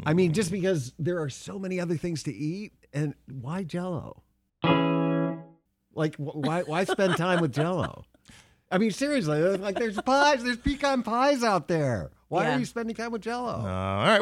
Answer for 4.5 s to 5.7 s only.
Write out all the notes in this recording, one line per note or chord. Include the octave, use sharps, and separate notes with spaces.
E3 C#4 G#4